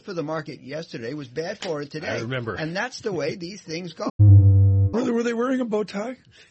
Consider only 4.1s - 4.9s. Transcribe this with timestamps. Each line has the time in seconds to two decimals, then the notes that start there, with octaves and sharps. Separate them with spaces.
4.19 G#2
4.28 G2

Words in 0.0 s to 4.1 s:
for the market yesterday was bad for it today. I remember, and that's the way these things go.